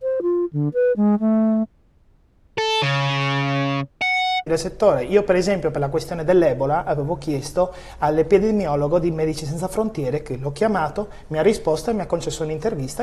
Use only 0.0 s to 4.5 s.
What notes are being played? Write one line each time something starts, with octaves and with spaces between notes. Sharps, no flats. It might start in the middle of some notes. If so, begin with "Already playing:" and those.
C5
F4
D3
B4
G#3
A3
A4
C#3
F#5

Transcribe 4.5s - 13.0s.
del settore. Io per esempio per la questione dell'Ebola avevo chiesto all'epidemiologo di Medici Senza Frontiere, che l'ho chiamato, mi ha risposto e mi ha concesso un'intervista,